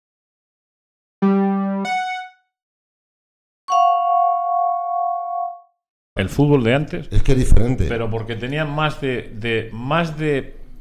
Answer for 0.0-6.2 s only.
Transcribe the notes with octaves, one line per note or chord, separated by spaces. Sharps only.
G3
F#5
F5 F#5 C#6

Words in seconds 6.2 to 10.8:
el fútbol de antes, Es que es diferente. pero porque tenía más de, de más de